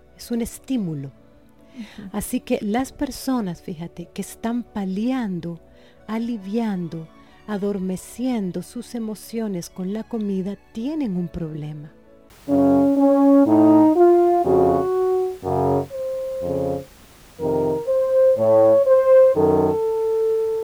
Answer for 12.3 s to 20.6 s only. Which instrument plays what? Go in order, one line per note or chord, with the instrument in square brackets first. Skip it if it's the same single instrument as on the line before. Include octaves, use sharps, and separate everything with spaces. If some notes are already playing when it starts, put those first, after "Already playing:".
[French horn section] F#2 C#3 C#4
C#4
A2 D#4
F4
F2 C#3 F#4
F#2 C#3
C5
F2 C#3
F2 C3 D#3 A#4
C5
A2 C#5
C5
F#2 D#3 A4